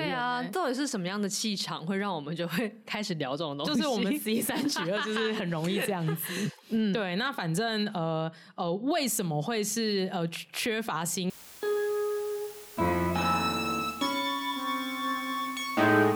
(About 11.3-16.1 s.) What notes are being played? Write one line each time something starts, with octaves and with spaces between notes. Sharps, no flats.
G#4
F2 E4
D#2 A2 G#5 E6
C#4 B5 C#6 A6
C4
C#6
A2 G#3 A3 D#4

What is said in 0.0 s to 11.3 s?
对啊，到底是什么样的气场会让我们就会开始聊这种东西？就是我们 C 三取二，就是很容易这样子。嗯，对。那反正呃呃，为什么会是呃缺乏新？